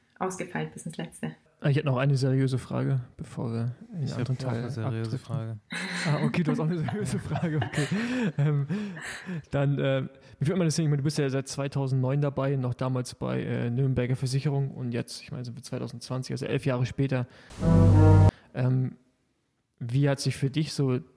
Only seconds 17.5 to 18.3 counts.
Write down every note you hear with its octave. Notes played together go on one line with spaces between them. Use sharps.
G1 G2 E3
D#3